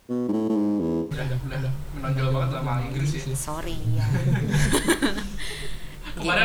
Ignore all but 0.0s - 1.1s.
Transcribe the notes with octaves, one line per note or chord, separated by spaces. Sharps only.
B2
G#2
A2
A2
G#2
E2